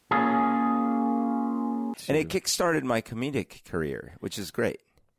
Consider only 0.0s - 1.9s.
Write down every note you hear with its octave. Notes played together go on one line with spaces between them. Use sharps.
A#3 C#4 F4 G#4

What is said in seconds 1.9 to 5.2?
To, And it kickstarted my comedic career, which is great.